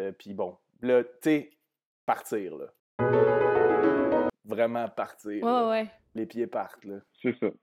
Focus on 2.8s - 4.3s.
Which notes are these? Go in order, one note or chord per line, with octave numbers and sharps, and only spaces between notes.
B2 G#4 B4
A4 C#5
G#4 B4
G#4 B4
F#4 A4
E4 G#4
C#4 E4
C#4 E4
B3 D#4